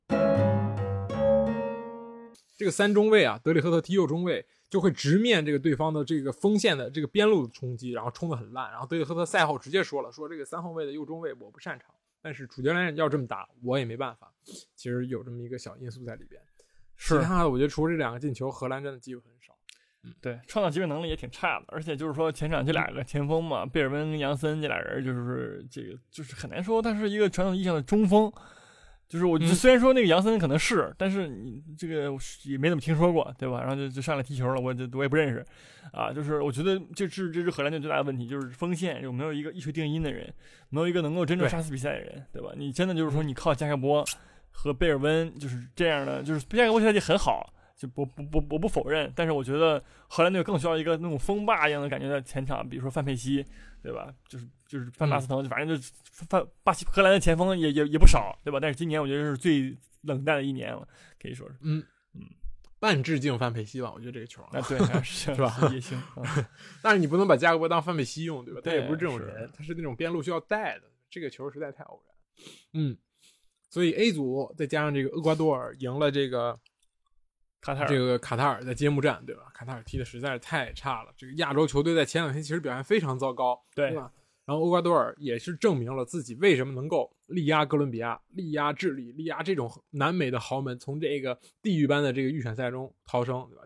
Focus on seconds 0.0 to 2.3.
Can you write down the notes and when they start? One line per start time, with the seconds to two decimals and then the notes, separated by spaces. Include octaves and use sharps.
0.10 D#2 E3 G#3 C#4 C#5 E5
0.35 G#2 C#3 G3
0.77 G2
1.10 D2 C#5
1.46 A#3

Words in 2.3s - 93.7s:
这个三中卫啊，德里赫特踢右中卫就会直面这个对方的这个锋线的这个边路的冲击，然后冲得很烂。然后德里赫特赛后直接说了，说这个三后卫的右中卫我不擅长，但是主教练要这么打，我也没办法。其实有这么一个小因素在里边。其他的我觉得除了这两个进球，荷兰真的机会很少。嗯，对，创造机会能力也挺差的，而且就是说前场这俩个前锋嘛，贝尔温跟杨森这俩人，就是这个就是很难说他是一个传统意义上的中锋。就是我虽然说那个杨森可能是，但是你这个也没怎么听说过，对吧？然后就就上来踢球了，我就我也不认识啊。就是我觉得这是这是荷兰队最大的问题，就是锋线有没有一个一锤定音的人，没有一个能够真正杀死比赛的人，对吧？你真的就是说你靠加克波和贝尔温就是这样的，就是加克波现在就很好。就不不不我不否认，但是我觉得荷兰队更需要一个那种风霸一样的感觉在前场，比如说范佩西，对吧？就是就是范巴斯滕，反正就范巴西荷兰的前锋也也也不少，对吧？但是今年我觉得是最冷淡的一年了，可以说是，嗯嗯，半致敬范佩西吧，我觉得这个球啊，对，是 是吧？也行，但是你不能把加格波当范佩西用，对吧？他也不是这种人，他是那种边路需要带的，这个球实在太偶然，嗯，所以 A 组再加上这个厄瓜多尔赢了这个。卡塔尔这个卡塔尔在揭幕战，对吧？卡塔尔踢的实在是太差了。这个亚洲球队在前两天其实表现非常糟糕，对吧？然后厄瓜多尔也是证明了自己为什么能够力压哥伦比亚、力压智利、力压这种南美的豪门，从这个地狱般的这个预选赛中逃生，对吧？